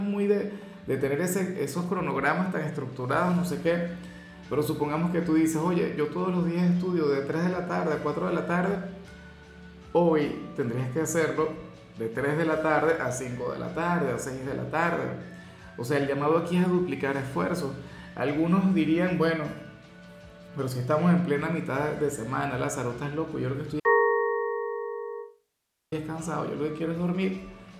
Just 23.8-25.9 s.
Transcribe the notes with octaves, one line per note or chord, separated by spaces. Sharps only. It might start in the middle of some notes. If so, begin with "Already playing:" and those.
G#4 A#4 A#5 C#6 A#6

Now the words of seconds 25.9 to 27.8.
descansado, yo lo que quiero es dormir.